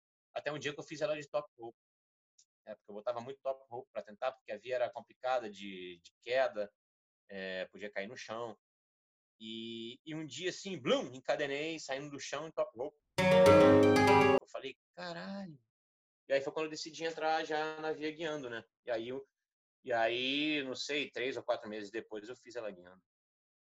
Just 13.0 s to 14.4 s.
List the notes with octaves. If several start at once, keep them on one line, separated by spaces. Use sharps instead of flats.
F#3
A#3
G#2
C4
G5
G#4
G3
C#5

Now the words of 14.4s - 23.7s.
Eu falei, caralho. E aí foi quando eu decidi entrar já na via guiando, né? E aí, eu, e aí, não sei, três ou quatro meses depois eu fiz ela guiando.